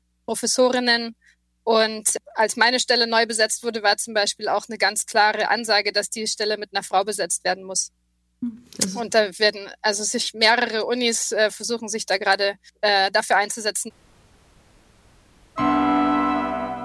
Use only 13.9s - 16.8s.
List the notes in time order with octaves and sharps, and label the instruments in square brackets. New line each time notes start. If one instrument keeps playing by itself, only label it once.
[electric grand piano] C2 C6 [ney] B3 [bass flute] D4 [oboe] E5